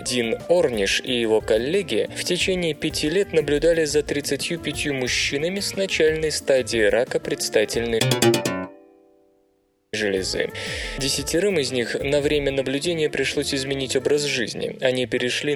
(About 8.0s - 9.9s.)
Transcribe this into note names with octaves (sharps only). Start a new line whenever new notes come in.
C3
B2
A#2
G2
F#2